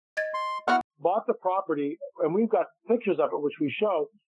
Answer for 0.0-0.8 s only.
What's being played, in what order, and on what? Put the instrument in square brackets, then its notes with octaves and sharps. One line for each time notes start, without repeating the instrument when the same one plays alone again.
[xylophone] D#5 G#6 A6
[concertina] C6
[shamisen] B3 E4 F#4 [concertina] F#5 F6